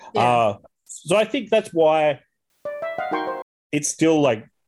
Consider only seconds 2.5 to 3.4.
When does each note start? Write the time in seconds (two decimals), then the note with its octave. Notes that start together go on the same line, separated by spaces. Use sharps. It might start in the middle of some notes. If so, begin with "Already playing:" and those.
2.65 D5
2.82 E5
2.98 D#5 F5 F#5
3.11 D#4 F#4 A#4 G5 C6 C#6
3.27 C5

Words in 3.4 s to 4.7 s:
it still like